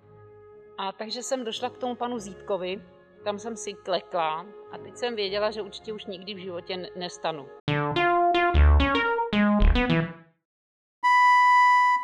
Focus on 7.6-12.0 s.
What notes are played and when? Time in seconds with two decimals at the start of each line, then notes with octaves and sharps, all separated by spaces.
7.68 D3
7.96 F4
8.34 F4
8.54 D2
8.80 C#4
8.95 A#4
9.33 G#3
9.60 D1
9.75 B3
9.90 E3
11.04 B5